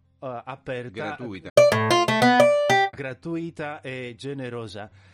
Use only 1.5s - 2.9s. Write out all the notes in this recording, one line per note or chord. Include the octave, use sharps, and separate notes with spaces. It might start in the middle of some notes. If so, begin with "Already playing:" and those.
D5
A2
F4
A3
B3
D5
G4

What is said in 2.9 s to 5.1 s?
gratuita e generosa.